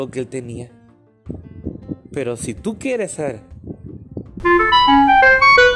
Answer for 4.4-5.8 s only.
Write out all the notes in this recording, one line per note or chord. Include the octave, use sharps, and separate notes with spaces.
F4
A4
B5
C#4
G5
C5
C#6
B4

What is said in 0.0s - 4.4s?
lo que Él tenía. Pero si tú quieres ser